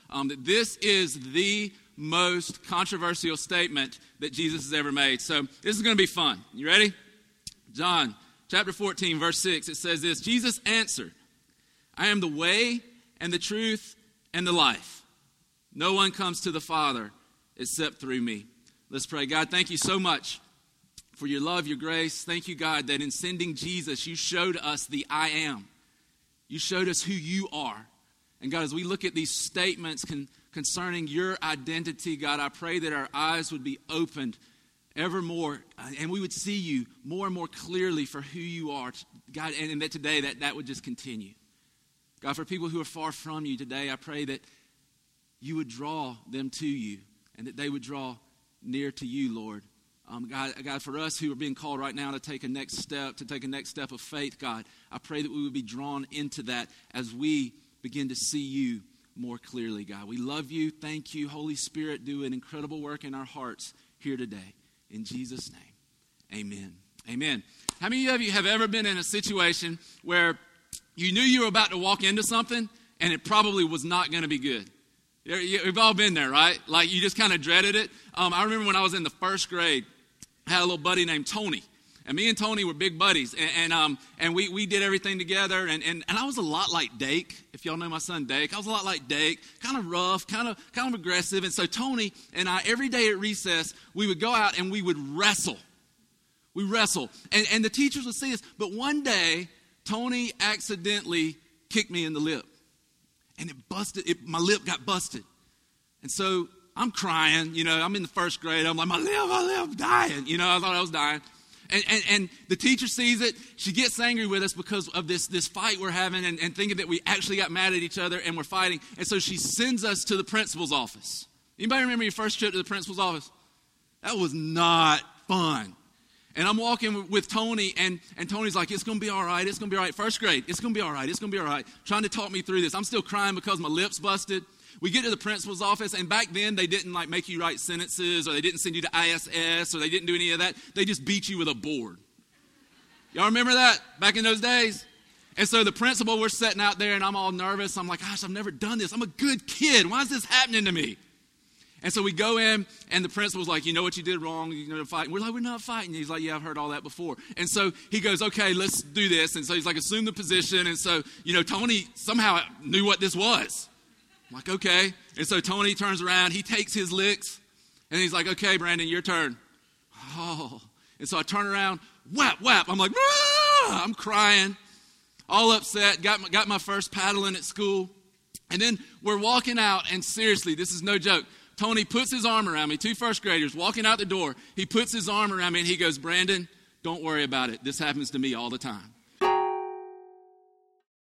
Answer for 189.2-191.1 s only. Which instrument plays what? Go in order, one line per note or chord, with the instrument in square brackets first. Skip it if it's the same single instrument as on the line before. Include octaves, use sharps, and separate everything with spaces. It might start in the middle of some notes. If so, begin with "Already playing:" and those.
[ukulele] F#4 G#4 G5 A#5